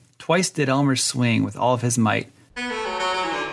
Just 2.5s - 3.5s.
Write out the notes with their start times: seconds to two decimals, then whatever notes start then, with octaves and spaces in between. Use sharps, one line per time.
2.57 B3
2.70 A3
2.86 F#3
3.00 F#3
3.14 F#3
3.24 E3
3.33 D3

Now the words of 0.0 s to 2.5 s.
Twice did Elmer swing with all of his might